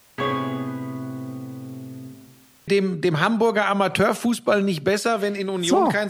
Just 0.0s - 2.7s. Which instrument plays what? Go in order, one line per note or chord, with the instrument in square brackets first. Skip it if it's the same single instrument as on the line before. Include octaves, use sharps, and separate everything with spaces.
[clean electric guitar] A2 C3 B3 [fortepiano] G#4 C#5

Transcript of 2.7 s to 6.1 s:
dem, dem Hamburger Amateurfußball nicht besser, wenn in Union So, kein